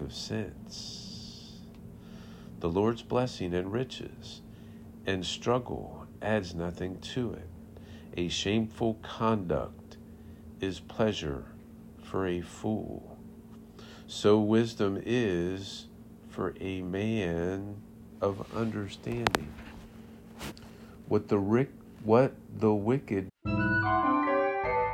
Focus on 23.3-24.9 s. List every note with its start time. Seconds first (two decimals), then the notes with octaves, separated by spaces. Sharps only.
23.45 B1 G#2 E4 E6
23.58 F#6
23.83 F#5 C6 D6
24.03 C4 D4 G5
24.23 G4 C#5 B6
24.64 G#1 B4 D#5 A5 C7 C#7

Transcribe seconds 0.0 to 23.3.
of sense. The Lord's blessing and riches and struggle adds nothing to it. A shameful conduct is pleasure for a fool. So wisdom is for a man of understanding. What the what the wicked